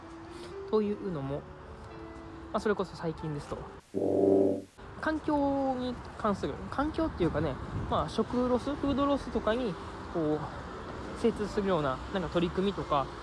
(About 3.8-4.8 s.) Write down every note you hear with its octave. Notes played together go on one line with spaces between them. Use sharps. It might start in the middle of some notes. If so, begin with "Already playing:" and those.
F#1 G2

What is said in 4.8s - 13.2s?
環境に関する環境っていうかね、まあ、食ロスフードロスとかにこう精通するようななんか取り組みとか